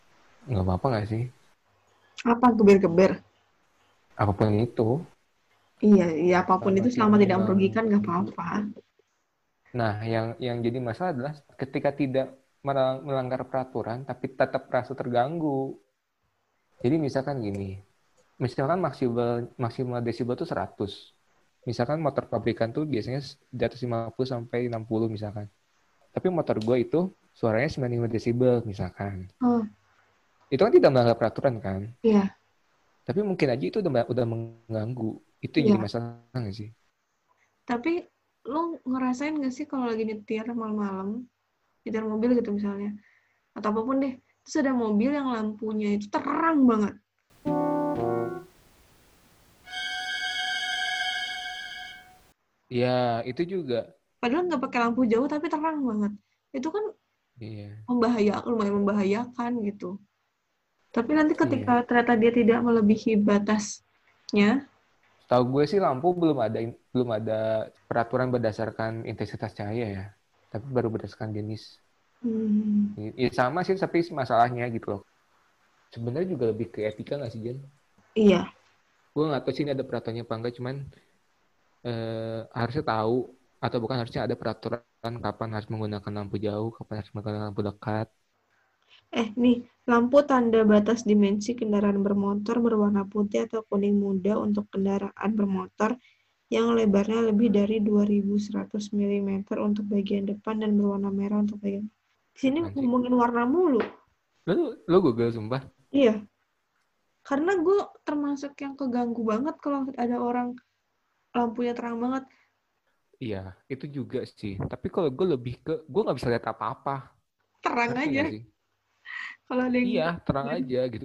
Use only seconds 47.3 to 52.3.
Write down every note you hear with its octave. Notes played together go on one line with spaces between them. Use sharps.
E3 C4 D4 F#4
A#2 F4 F#4
F#5 G6 G#6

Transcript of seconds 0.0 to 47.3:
nggak apa-apa nggak sih Apa geber-geber? apa pun itu Iya, iya apa pun Selama itu selama tidak merugikan nggak apa-apa. Nah, yang yang jadi masalah adalah ketika tidak melanggar peraturan tapi tetap merasa terganggu. Jadi misalkan gini, misalkan maksimal maksimal desibel itu 100. Misalkan motor pabrikan tuh biasanya di atas 50 sampai 60 misalkan. Tapi motor gue itu suaranya 95 desibel misalkan. Oh, Itu kan tidak melanggar peraturan kan? iya. Tapi mungkin aja itu udah udah mengganggu. Itu yang Iya. jadi masalah nggak sih? Tapi lo ngerasain gak sih kalau lagi nyetir malam-malam, nyetir mobil gitu misalnya, atau apa pun deh, terus ada mobil yang lampunya itu terang banget.